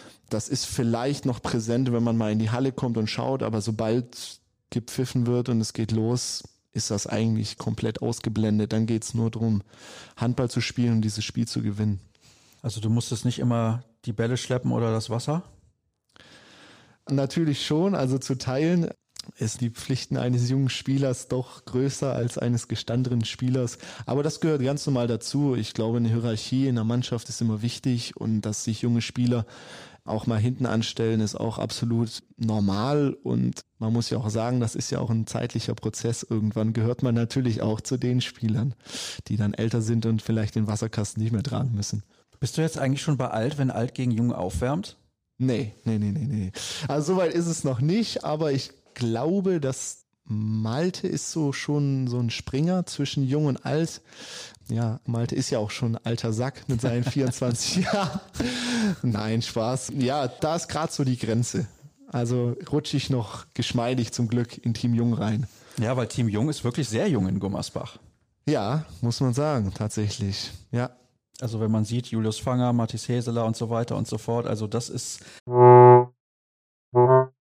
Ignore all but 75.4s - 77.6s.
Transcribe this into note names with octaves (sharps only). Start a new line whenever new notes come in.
B2
B2
C3